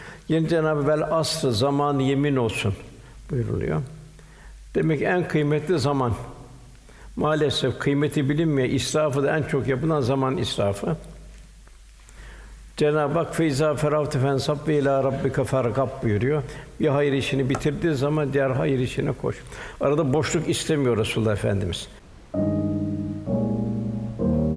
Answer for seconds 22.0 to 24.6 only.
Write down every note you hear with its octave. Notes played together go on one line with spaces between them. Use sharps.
G2 D#3 G#3 D#5
C2 A#2 G#3 C#5
D#2 D#3 G3 A#3 C5
C#5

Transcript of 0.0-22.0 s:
Yine Cenab-ı Vel asr zaman yemin olsun buyuruluyor. Demek ki en kıymetli zaman. Maalesef kıymeti bilinmiyor. İsrafı da en çok yapılan zaman israfı. Cenab-ı Hak feyza feravte fensab ve ila rabbike fargab buyuruyor. Bir hayır işini bitirdiği zaman diğer hayır işine koş. Arada boşluk istemiyor Resulullah Efendimiz.